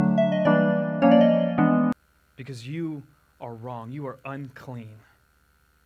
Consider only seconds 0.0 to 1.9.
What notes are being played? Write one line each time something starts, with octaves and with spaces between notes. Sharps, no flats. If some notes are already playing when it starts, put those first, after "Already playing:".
Already playing: D3 F#3 A3 D4
E5
D#5
E3 G3 A#3 D4 D5
F3 A#3 C#4 C#5
D5
D#5
E3 G#3 B3 D4